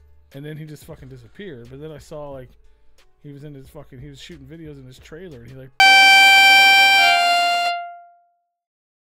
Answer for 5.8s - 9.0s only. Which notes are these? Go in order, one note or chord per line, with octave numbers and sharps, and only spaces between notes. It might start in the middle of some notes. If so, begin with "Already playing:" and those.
Already playing: G5
F5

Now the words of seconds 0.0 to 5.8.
and then he just fucking disappeared. But then I saw like he was in his fucking he was shooting videos in his trailer, and he like